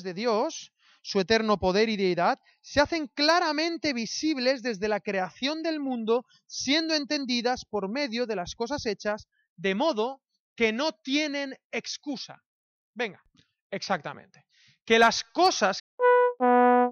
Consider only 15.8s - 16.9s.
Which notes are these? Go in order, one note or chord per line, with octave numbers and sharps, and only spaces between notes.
B4
B3